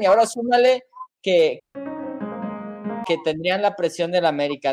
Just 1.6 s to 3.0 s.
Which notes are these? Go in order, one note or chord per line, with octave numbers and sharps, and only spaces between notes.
C#4
D#4
C#4
C4
G#3
A#3
G#3
G#3
A#3